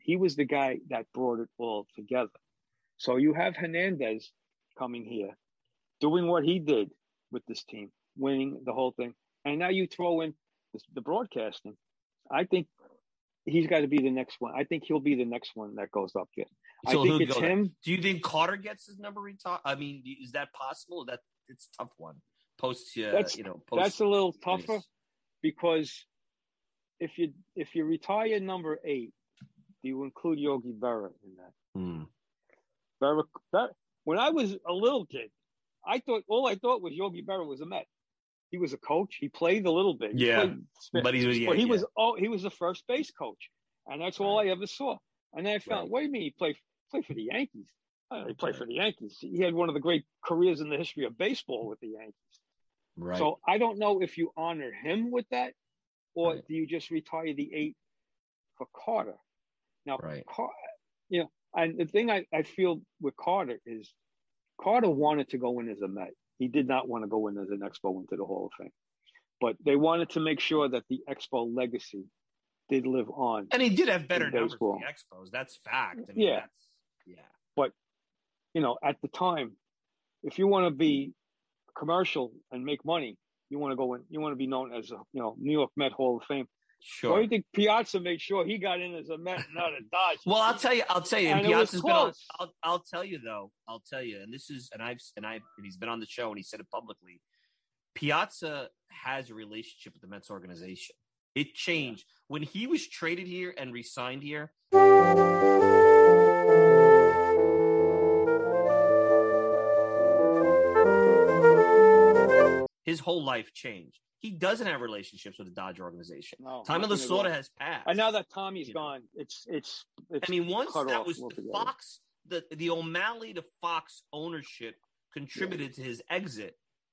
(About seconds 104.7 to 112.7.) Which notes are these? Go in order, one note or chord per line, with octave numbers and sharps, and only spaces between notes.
G2 G4
F3
G2 G4
G2
G2 A4
G2
F3
F3
E3 A4
C3
F2
F2
E3 A4
E3
F2
E3
A2 A#4
A#4
F3
C5
A2 D5
A2
A2
A2
A2 D5
A2
F2
E3
D5
F2 C5
F2
A4
G3 A#4
F2
E3 C5
A#4
F2
A4
G3
F2
C3 A#4
C5
F2 D5
C5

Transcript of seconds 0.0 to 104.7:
He was the guy that brought it all together. So you have Hernandez coming here, doing what he did with this team, winning the whole thing, and now you throw in the, the broadcasting. I think he's got to be the next one. I think he'll be the next one that goes up there. So I think it's go there? him. Do you think Carter gets his number retired? I mean, is that possible? That it's a tough one. Post, uh, That's- you know, post. That's a little tougher because if you if you retire number eight, do you include Yogi Berra in that? Hmm. Berra, Berra, when I was a little kid, I thought all I thought was Yogi Berra was a Met. He was a coach. He played a little bit. He Yeah. But he was- yeah, but he yeah. was oh he was a first base coach, and that's all I ever saw. And then I found, Right. wait a minute, he played played for the Yankees. He played for the Yankees. He had one of the great careers in the history of baseball with the Yankees. Right. So I don't know if you honor him with that, or Right. do you just retire the eight for Carter? Now, Right. Car- you know, and the thing I, I feel with Carter is Carter wanted to go in as a Met. He did not want to go in as an Expo into the Hall of Fame, but they wanted to make sure that the Expo legacy did live on. and he did have better numbers baseball. for the Expos. That's fact. I mean, Yeah. That's, yeah. But you know, at the time, if you want to be commercial and make money, you want to go in. You want to be known as a you know New York Met Hall of Fame. Sure. Do think Piazza made sure he got in as a Met, not a Dodge. Well, I'll tell you. I'll tell you. And, And it was Piazza's been on. I'll, I'll tell you though. I'll tell you. And this is, and I've, and I, and he's been on the show and he said it publicly. Piazza has a relationship with the Mets organization. It changed when he was traded here and re-signed here.